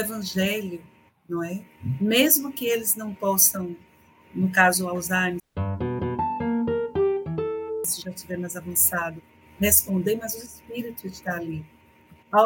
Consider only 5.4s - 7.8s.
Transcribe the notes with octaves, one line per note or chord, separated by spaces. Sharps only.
G2
B2
B2
A5
A#3
A#4
G4
E3
A4